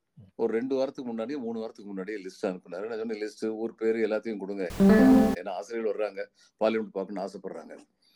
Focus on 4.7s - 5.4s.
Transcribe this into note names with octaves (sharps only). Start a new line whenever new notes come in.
G3
A3
C4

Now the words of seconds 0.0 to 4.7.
ஒரு ரெண்டு வாரத்துக்கு முன்னாடியே மூணு வாரத்துக்கு முன்னாடியே லிஸ்ட் அனுப்புனாரு. நான் சொன்னேன் லிஸ்ட்டு ஊர் பேர் எல்லாத்தையும் கொடுங்க.